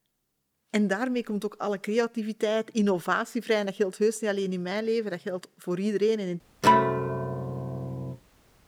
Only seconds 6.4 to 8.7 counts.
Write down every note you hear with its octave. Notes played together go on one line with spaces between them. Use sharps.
C2 F#2 A3 B5